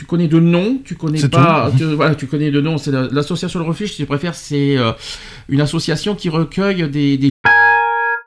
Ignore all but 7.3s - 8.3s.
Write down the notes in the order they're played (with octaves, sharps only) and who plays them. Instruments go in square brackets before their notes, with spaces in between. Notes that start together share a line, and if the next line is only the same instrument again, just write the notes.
[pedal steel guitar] A#4 G#5